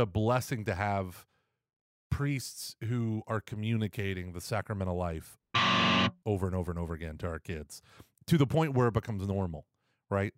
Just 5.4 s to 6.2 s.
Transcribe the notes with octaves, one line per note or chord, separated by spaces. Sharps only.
F#2 A#2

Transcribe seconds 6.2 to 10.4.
over and over and over again to our kids to the point where it becomes normal. Right.